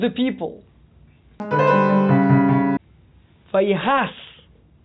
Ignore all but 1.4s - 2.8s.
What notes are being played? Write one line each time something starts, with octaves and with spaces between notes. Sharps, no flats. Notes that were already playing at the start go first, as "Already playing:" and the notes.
Already playing: G#3
D3 B4
C5
G3 B4
G3
C#3
C#3
C#3